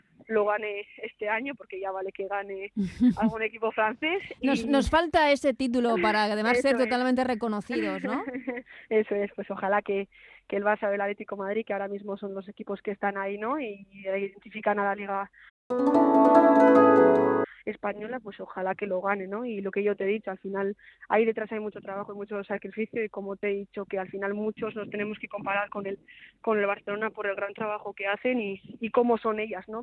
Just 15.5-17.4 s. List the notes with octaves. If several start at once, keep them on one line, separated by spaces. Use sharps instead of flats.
B3
C#4
D4
D3 C#4 E4
A3 C#4
B3 D4
D3 C#4 E4
A3 B4
A4
A2 E4 G#4
F#3 B3
A2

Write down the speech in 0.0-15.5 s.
lo gane este año, porque ya vale que gane algún equipo francés. Nos, nos falta ese título para además ser totalmente reconocidos, ¿no? Eso es, pues ojalá que, que el Barça o el Atlético Madrid, que ahora mismo son los equipos que están ahí, ¿no? Y identifican a la Liga